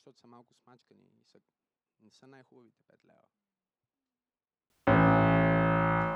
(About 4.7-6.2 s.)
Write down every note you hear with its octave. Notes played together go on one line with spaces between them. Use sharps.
A1